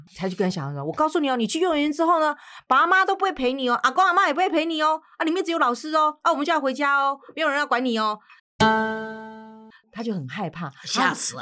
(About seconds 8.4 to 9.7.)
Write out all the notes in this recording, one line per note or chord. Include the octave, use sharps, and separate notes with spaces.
A3